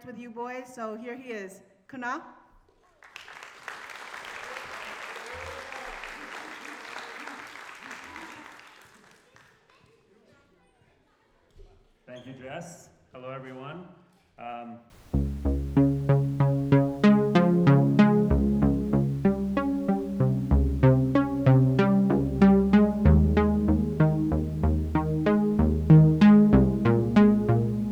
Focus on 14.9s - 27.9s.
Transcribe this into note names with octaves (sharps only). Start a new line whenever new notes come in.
C#2
C#2
C#3
C#3
C#3
C#3
G#3
F3
C#3
G#3
C#2
C#2
C#2
G3
C#4
G3
C3
C#2
C3
C#4
C3
G3
C#2
G3
G#3
D#2
G#3
D#2
D#3
D#2
D#2
D#3
G#3
D#2
D#3
G#3
C2
A#2
G#3
A#2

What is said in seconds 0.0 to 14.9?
with you boys, so here he is. Kunal? Thank you, Jess. Hello, everyone. Um,